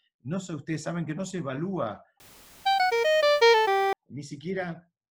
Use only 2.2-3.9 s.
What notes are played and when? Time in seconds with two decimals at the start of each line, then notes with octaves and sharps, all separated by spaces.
2.66 G5
2.79 F#5
2.92 A#4
3.04 D#5
3.23 D5
3.42 A#4
3.54 A4
3.67 G4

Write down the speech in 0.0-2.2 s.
no sé, ustedes saben que no se evalúa